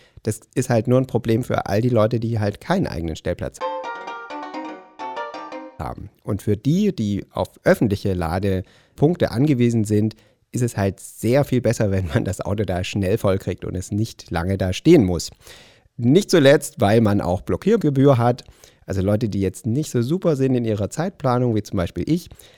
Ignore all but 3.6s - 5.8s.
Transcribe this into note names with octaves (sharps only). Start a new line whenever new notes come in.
D3 A4 C5
G4 A#4
F#3
A#3
G4 A#4
D3 D4 F#4
F#4
C4 D#4
F#3 A#3
C3 F#4 A4
A#4 D5
D#3 A3 D#4 G4
C4 D#4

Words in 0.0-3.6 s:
Das ist halt nur ein Problem für all die Leute, die halt keinen eigenen Stellplatz